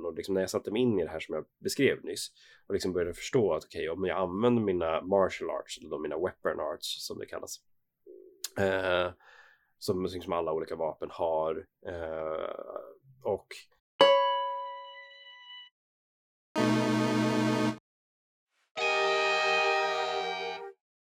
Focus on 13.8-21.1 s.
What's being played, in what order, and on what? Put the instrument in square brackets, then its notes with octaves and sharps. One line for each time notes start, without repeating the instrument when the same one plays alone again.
[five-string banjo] C#5 [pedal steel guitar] B5
[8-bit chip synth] B2 A3 D#4
[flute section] G4 A#4 [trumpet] D#5 [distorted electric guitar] F#5 G#5